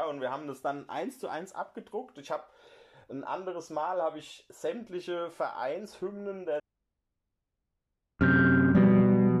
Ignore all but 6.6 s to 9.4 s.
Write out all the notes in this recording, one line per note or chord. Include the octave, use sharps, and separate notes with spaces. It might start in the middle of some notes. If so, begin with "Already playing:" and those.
F#2 C3 F6 G6
B2 F3 G3